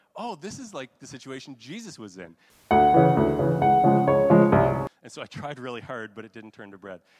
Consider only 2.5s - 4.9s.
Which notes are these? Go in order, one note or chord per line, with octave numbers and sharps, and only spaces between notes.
D2 F#5
C#3 E3
D2
C#3 E3
C#2 F#5
C#3 F3 G#3
C#2 C#5
C#3 F3 G#3
C2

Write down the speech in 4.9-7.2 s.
And so I tried really hard, but it didn't turn to bread.